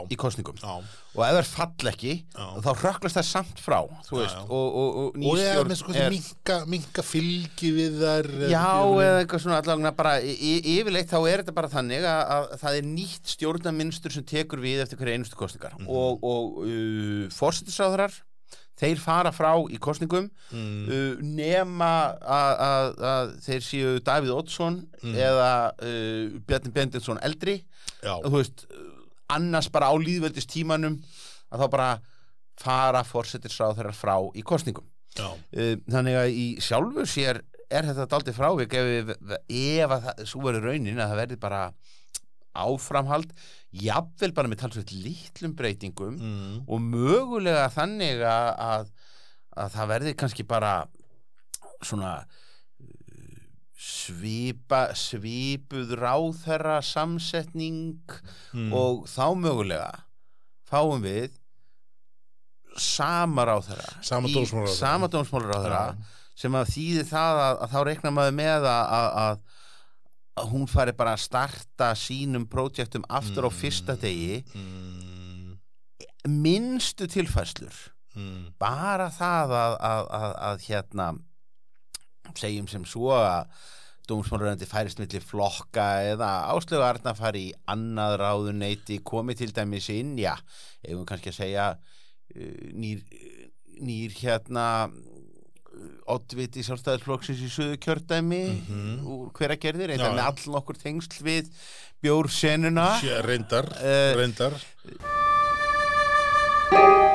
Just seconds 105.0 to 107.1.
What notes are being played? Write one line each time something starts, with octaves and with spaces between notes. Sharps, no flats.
D5
G4 G#4 D#5